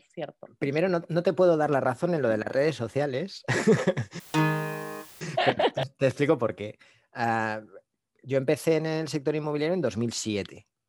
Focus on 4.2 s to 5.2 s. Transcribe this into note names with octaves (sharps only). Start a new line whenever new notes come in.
D#3 G#3